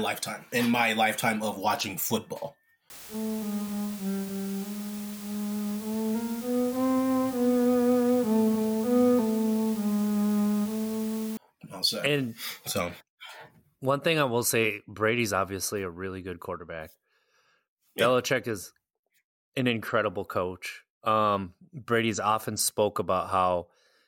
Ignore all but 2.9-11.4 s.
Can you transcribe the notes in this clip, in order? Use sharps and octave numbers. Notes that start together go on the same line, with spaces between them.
A3
G#3
G#3
G3
G3
G#3
G#3
A3
A#3
B3
C4
B3
A3
A3
B3
A3
G#3
A3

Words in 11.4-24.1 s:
I'll say. And so, one thing I will say, Brady's obviously a really good quarterback. Yeah. Belichick is an incredible coach. Um, Brady's often spoke about how